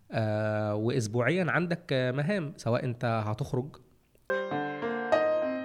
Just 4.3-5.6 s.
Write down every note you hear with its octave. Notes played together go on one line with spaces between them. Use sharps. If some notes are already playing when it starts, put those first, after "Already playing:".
Already playing: G3 C5
D3
A#3
D#4 D#5
C4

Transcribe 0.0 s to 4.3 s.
واسبوعيا عندك مهام سواء انت هتخرج